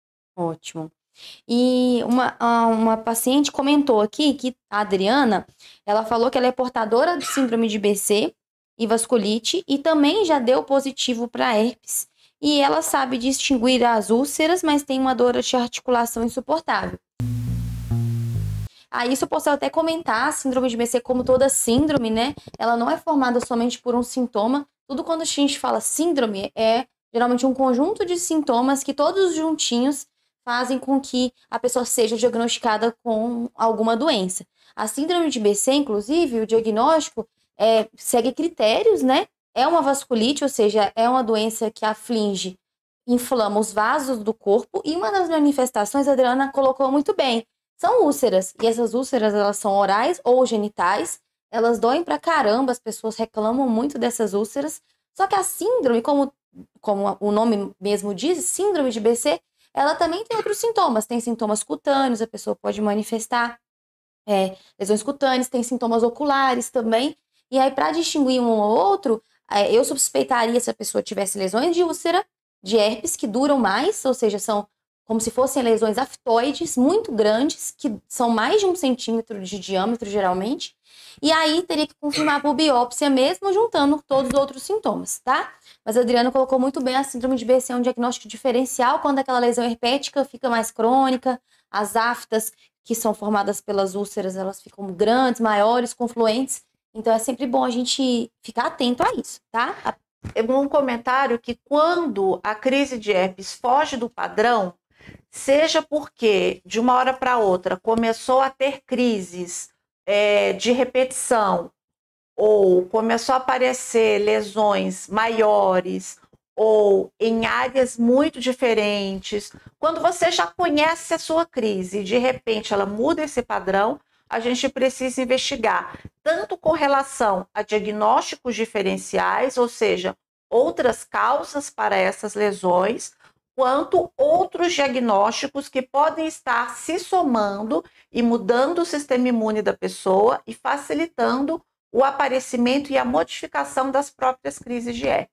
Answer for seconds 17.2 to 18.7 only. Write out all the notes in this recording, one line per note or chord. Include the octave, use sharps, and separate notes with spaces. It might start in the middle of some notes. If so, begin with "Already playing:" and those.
Already playing: B1 A#2 B3
A#1
A#2
G#1